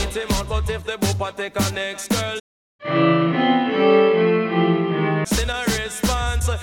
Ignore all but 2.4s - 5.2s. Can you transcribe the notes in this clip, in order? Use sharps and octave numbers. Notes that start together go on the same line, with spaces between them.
C#3 E3 D5
B3 C4 F4
G3 C#4 A4
F3 A3
E3 F3 G4
D#3 G#3